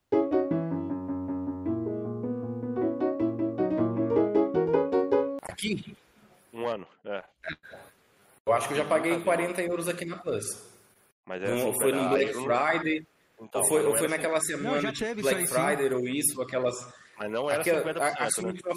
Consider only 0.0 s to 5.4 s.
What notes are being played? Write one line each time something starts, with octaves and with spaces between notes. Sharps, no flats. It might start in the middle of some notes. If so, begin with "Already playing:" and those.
C#4 E4 G#4
C#4 D#4 F#4
E3 E4
F#2
F#2
F#2
F#2
F#2
A#2 E4
G#3
A#2
B3
A#2
B3
F#4
C#4 E4
C#4 D#4 F#4
A#2 E4
C#4 E4
F#3 D#4 F#4
D#4
A#2 E4
C#4 E4
A#4
G#3 E4 G#4
C#4 E4 G#4
E3 F#4 A#4
A#4
C#4 G#4 B4
C#4 F#4 A#4
C#4 G#4 B4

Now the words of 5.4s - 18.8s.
Aqui? Um ano, é. Eu acho que eu já paguei 40 euros aqui na Plus. Mas é assim, foi no Black Friday, então, ou foi, ou foi assim. naquela semana não, de Black Friday ou isso, aquelas mas não era Aquela, 50%. A, a Sony né?